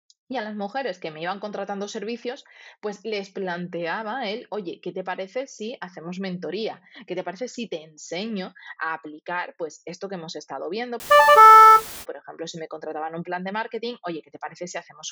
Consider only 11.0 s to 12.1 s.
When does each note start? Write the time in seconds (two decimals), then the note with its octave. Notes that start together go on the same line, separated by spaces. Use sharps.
11.11 D5
11.19 A5
11.28 D5
11.37 A4